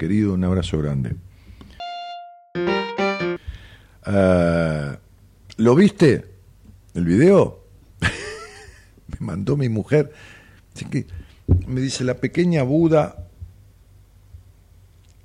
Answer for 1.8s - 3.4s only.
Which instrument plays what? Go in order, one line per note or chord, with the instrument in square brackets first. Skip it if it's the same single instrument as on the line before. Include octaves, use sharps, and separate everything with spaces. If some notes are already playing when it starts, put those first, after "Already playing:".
Already playing: [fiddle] F5
[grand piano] F3
[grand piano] G3 [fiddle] A#4
[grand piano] G3 [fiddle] D5
[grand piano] F3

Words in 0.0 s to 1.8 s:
querido, un abrazo grande.